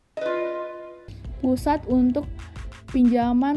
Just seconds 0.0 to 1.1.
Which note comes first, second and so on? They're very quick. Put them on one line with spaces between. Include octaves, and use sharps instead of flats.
D#5 B4 F4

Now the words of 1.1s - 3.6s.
pusat untuk pinjaman